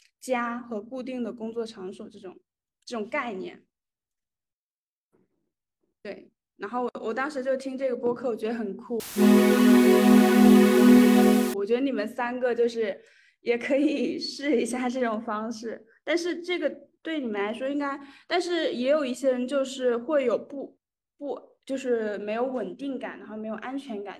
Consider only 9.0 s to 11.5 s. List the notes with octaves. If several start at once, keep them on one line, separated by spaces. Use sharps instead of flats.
G#3 B3 F#4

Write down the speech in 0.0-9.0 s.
家和固定的工作场所这种这种概念。对。然后我我当时就听这个播客，我觉得很酷。